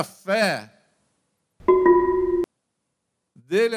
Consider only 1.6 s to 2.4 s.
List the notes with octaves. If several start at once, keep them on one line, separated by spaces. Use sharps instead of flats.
F#4
F4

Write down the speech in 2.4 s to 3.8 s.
dele